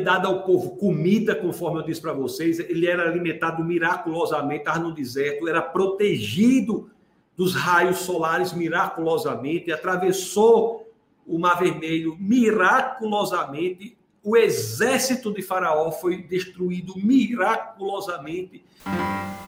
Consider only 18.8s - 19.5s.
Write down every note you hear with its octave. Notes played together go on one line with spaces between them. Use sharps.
G2
F3
G2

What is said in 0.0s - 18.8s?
dado ao povo comida, conforme eu disse para vocês, ele era alimentado miraculosamente, estava no deserto, era protegido dos raios solares miraculosamente, atravessou o Mar Vermelho miraculosamente, o exército de Faraó foi destruído miraculosamente.